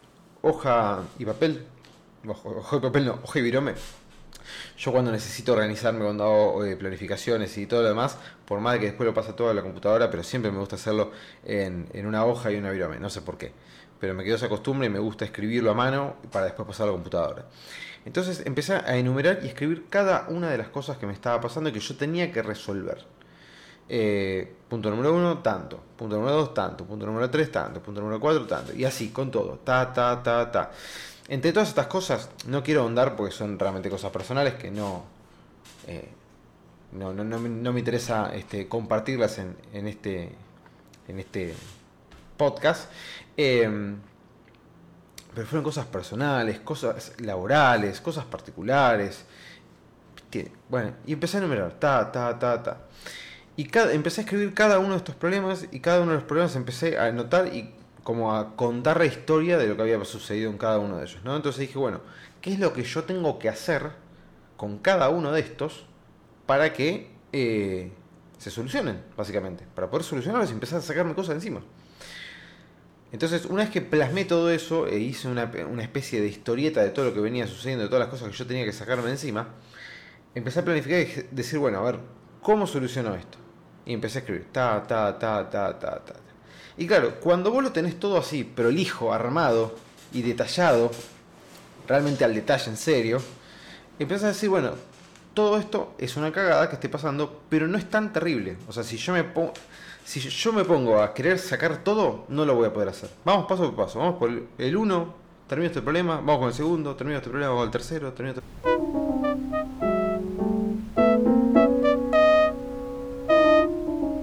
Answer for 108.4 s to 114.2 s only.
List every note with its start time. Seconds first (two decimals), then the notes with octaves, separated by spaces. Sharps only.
108.65 D#4 F4 B4
108.79 D4 E4
108.94 C#4 D#4
109.09 C4 D4
109.23 D5
109.52 D#5
109.81 F#3 G#3 E5
110.38 G3 A3
110.97 A3 B3 E5
111.25 A#3 C4
111.55 B3 C#4 E5
111.84 D5
112.13 D#5
113.29 E4 D#5
113.37 D#4
113.44 D4 E4
113.58 D#4 F4
113.87 D4 E4
114.01 C#4 D#4